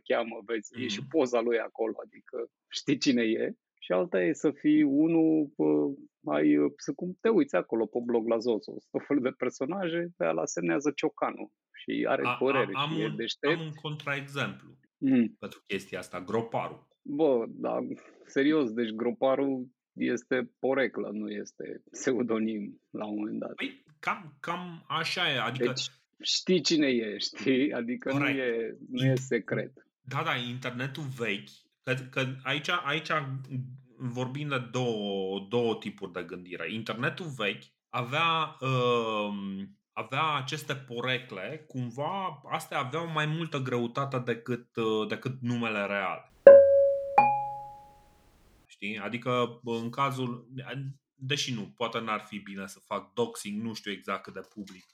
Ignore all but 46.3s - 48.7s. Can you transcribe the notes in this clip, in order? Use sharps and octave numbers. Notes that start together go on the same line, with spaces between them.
C#5
G#5